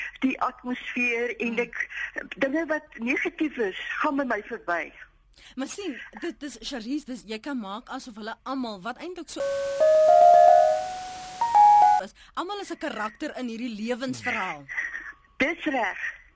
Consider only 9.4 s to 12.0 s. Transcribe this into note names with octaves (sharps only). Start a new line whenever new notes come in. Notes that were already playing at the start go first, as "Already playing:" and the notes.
Already playing: C#5
D#5
D#5
F5
F5
D#5
F#5
A#5
G#5
F#5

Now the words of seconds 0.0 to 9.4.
die atmosfeer en mm. ek dinge wat negatief is, gaan met my verby. Maar sien, dit dis Charisse, dis jy kan maak asof hulle almal wat eintlik so